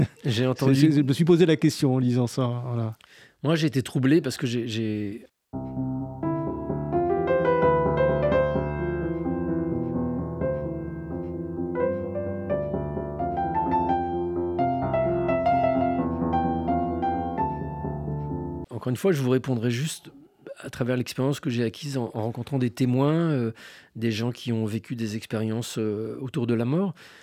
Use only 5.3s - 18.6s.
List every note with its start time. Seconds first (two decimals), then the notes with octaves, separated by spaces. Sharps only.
5.53 C2
5.76 C3
6.00 C3
6.23 D3 E4
6.47 D2
6.69 D2
6.92 F2 F4
7.09 G4
7.16 E3
7.27 C5
7.39 E3
7.45 B4
7.62 D2 B4
7.85 D2
7.97 C5
8.09 D2
8.23 D5
8.32 D2 C5
8.55 D2
8.78 F3
9.01 E3
9.25 F2
9.48 E3
9.71 B2
9.94 E2
10.18 E2
10.41 D2 C5
10.64 E3
10.88 E3
11.10 F2
11.34 E3
11.57 F2
11.75 B4
11.80 G2 C5
12.03 G2
12.15 D5
12.26 G2
12.50 D2 D5
12.73 D2
12.96 D2
13.19 F2 F5
13.37 G5
13.43 E3
13.55 A5
13.66 F2
13.71 A5
13.89 F2 G5
14.12 F3
14.36 F2
14.59 C3 F5
14.82 C2
14.93 E5
15.05 F3
15.28 F2 E5
15.46 F5
15.52 C3
15.63 E5
15.75 F2
15.81 F5
15.98 E2
16.21 E2
16.33 G5
16.44 E2
16.68 F2 F5
16.91 E3
17.02 G5
17.14 F2
17.37 D2 A5
17.61 D2
17.84 D2
18.07 D3
18.30 F2